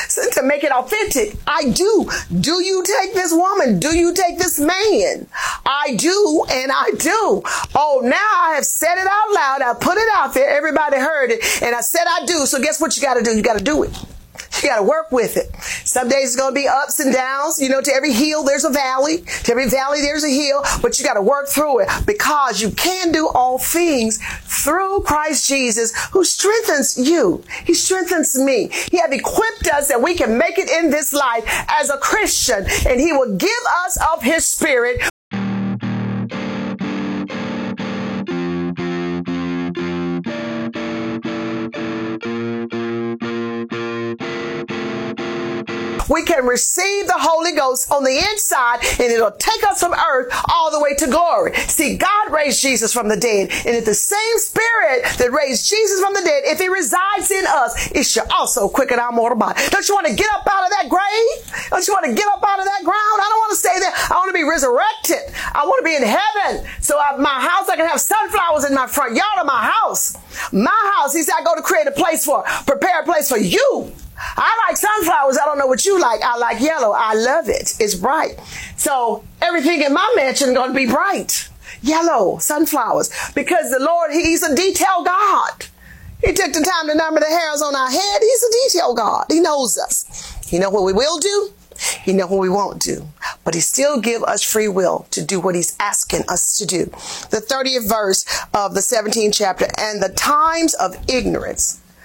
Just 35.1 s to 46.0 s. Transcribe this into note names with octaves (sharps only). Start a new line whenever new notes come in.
A#2 G3 A#3
A#2 G3 A#3
G3 A#3 D4 A4 C5
G3 A#3 D4 A4 C5
G3 A#3 D4 A4 C5
G3 A#3 D4 A4 C5
F3 C4 F4
F3 C4 F4
F3 C4 F4
F3 C4 F4
A#3 E4 A4 D5
A#3 E4 A4 D5
A#3 E4 A4 D5
A#3 E4 A4 D5
A#3 F4 A#4
A#3 F4 A#4
A#3 F4 A#4
A#3 F4 A#4
A3 C4 F4 A#4 E5
A3 C4 F4 A#4 E5
A3 C4 F4 A#4 E5
A3 C4 F4 A#4 E5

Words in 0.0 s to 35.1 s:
to make it authentic. I do. Do you take this woman? Do you take this man? I do and I do. Oh, now I have said it out loud. I put it out there. Everybody heard it. And I said I do. So guess what you got to do? You got to do it. You got to work with it. Some days it's going to be ups and downs. You know, to every hill, there's a valley. To every valley, there's a hill, but you got to work through it because you can do all things through Christ Jesus who strengthens you. He strengthens me. He have equipped us that we can make it in this life as a Christian and he will give us of his spirit.